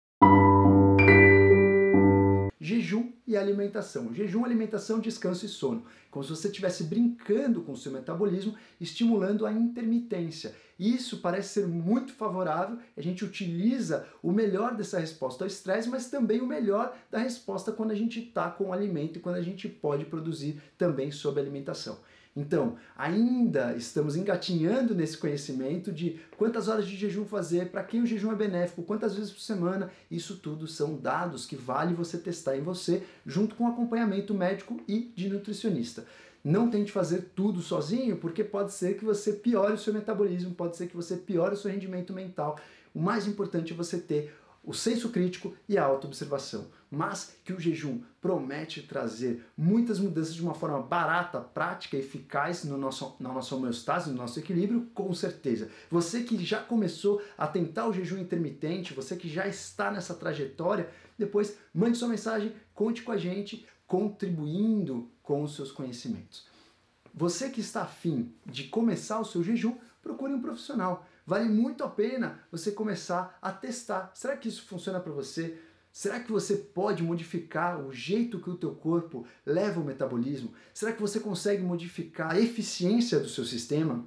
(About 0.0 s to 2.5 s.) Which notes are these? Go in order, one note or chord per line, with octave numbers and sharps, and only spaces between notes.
G2 B5
G2
D7
G3 B6
G3
G2